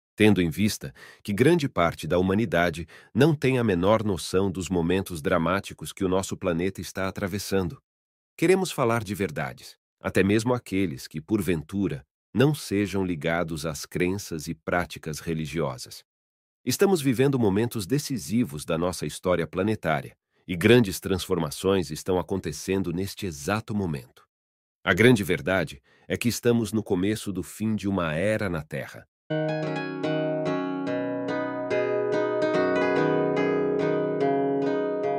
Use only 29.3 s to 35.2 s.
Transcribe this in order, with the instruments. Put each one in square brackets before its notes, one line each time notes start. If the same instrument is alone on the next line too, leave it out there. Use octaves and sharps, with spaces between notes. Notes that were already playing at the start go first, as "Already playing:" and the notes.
Already playing: [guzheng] D#3 F#5
G#5
F#3 C#4
G#5
D#3 F#5
F#3 C#4
B2
B3 D#4
B2 G#4
B3 D#4
D#4
F#2 F#4
B4
G#4
D#3 B3 D#4
F#2 G#4
D#3 B3 D#4
C#3
B3 D#4
C#3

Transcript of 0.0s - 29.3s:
tendo em vista que grande parte da humanidade não tem a menor noção dos momentos dramáticos que o nosso planeta está atravessando. Queremos falar de verdades, até mesmo aqueles que, porventura, não sejam ligados às crenças e práticas religiosas. Estamos vivendo momentos decisivos da nossa história planetária e grandes transformações estão acontecendo neste exato momento. A grande verdade é que estamos no começo do fim de uma era na Terra